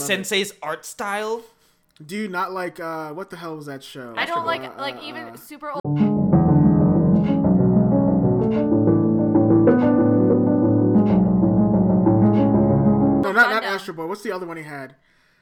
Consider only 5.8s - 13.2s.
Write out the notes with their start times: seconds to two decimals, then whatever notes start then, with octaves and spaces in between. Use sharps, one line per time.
5.84 D3
6.00 G#3
6.16 F#1
6.33 E2
6.48 D3
6.63 G#3
6.80 F#1
6.95 E2
7.12 G#3
7.28 C#4
7.44 B1
7.59 B2
7.75 G#3
7.91 C#4
8.08 B1
8.23 B2
8.39 A3
8.56 D4
8.71 A2
8.87 E3
9.03 A3
9.19 D4
9.35 A2
9.50 E3
9.67 B3
9.82 D4
9.98 A2
10.15 F#3
10.30 B3
10.47 D4
10.63 A2
10.78 F#3
10.94 G#3
11.10 B1
11.26 B1
11.42 A2
11.58 G#3
11.74 B1
11.89 B1
12.06 A2
12.22 G#3
12.38 C#4
12.54 C#2
12.69 C#3
12.85 G#3
13.01 C#4